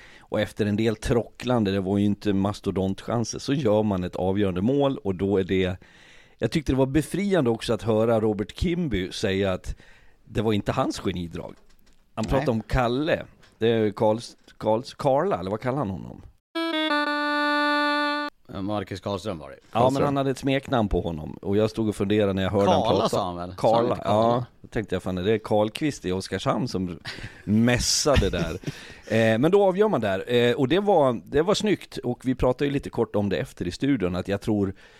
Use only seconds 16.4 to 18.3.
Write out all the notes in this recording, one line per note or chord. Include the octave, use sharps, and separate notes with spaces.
E4
D#4
D4
D4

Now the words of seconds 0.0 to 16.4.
Och efter en del trocklande, det var ju inte mastodonttchanser, så gör man ett avgörande mål och då är det Jag tyckte det var befriande också att höra Robert Kimby säga att det var inte hans genidrag. Han pratade om Kalle, det är Karls, Karls, Karla, eller vad kallar han honom?